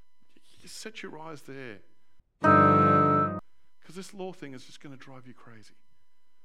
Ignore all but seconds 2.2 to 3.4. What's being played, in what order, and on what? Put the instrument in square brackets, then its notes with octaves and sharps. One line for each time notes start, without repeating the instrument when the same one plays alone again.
[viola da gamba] G2 F3 [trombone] D3 [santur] D#4 [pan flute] E6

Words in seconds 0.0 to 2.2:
You set your eyes there.